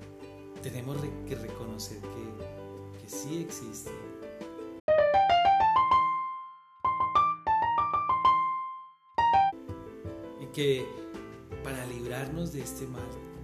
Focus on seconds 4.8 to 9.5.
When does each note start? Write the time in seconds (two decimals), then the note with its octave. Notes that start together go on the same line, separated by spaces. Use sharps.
4.88 D#5
4.98 D5
5.14 G5
5.30 F5
5.45 G5
5.60 A5
5.76 C6
5.91 C6
6.85 C6
7.00 C6
7.15 D6
7.47 A5
7.62 A#5
7.78 D6
7.94 D6
8.09 C6
8.25 C6
9.18 A#5
9.33 G5